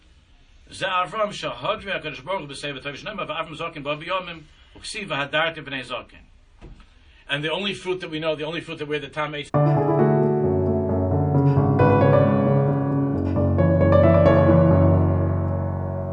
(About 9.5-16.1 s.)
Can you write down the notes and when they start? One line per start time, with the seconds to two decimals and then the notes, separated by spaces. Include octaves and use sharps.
9.54 D3 D5
9.66 E4
9.76 D3 G#4
9.88 E4
9.99 A3 F#4
10.22 A3
10.44 F#2
10.67 A3
10.89 F#2
11.11 D3
11.34 C#3
11.56 G#1
11.79 G#1 B4
11.90 B4
12.01 C#3 C#5
12.13 D5
12.24 G#3
12.46 C#3
12.68 C#3
12.91 C#3
13.14 F#1
13.36 F#1 D5
13.58 E3 C#5
13.81 F#1 C#5
13.92 D5
14.03 E3 E5
14.14 D5
14.26 F#1 C#5
14.37 C#5
14.48 E3
14.71 F#2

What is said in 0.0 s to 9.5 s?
Ze Avram shahadri HaKadosh Baruch Hu b'sei v'toiv shnema v'avram zokin b'av yomim u'ksiv zokin. And the only fruit that we know, the only fruit that we're the tam eats